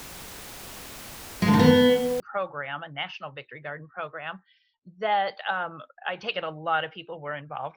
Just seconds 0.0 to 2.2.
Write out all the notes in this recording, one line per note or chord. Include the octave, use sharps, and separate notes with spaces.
G#3
D3
D#3
B3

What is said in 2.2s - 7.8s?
program, a national Victory Garden program that um, I take it a lot of people were involved,